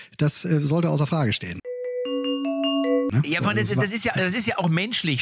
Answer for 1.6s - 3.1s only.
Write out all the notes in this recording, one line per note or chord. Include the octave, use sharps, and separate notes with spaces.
B4
B4
C#4
C#4
E5
C#4
B4